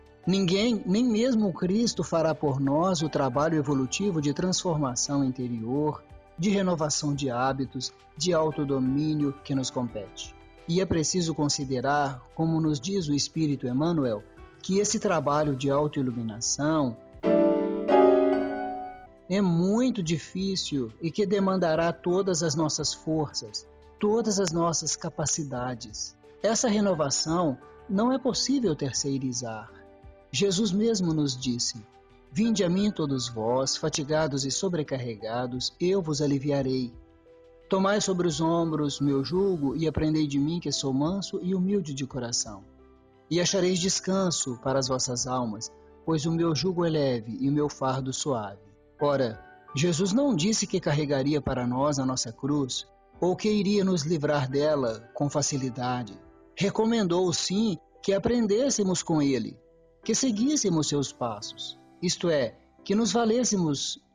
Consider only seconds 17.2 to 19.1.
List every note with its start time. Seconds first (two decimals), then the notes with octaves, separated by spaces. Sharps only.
17.23 G3 A3 D4 E4 A4
17.88 C#4 F#4 G4 D#5 F5 G#5
18.33 F#5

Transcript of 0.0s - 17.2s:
Ninguém, nem mesmo Cristo, fará por nós o trabalho evolutivo de transformação interior, de renovação de hábitos, de autodomínio que nos compete. E é preciso considerar, como nos diz o Espírito Emmanuel, que esse trabalho de autoiluminação